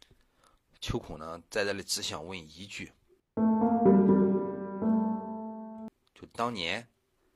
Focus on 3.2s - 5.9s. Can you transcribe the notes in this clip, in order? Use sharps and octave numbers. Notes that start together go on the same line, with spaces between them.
A3
A#3
G3
G3
A3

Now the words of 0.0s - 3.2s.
秋孔呢，在这里只想问一句：